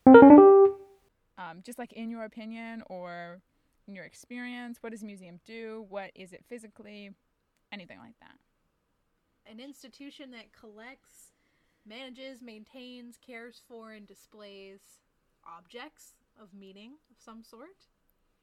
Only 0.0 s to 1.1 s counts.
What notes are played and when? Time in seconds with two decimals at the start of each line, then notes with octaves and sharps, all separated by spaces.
0.07 C4
0.14 A#4
0.22 C#4
0.30 D4
0.38 G4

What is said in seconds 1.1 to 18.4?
Um, just like in your opinion or in your experience, what does a museum do? What is it physically? Anything like that. An institution that collects, manages, maintains, cares for, and displays objects of meaning of some sort.